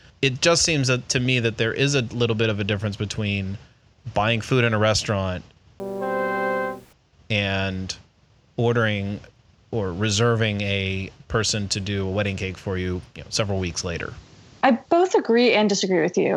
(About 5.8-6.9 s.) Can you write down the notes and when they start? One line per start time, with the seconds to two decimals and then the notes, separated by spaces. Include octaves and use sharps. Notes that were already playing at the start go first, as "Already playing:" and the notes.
Already playing: B2 G3
6.00 C4 C5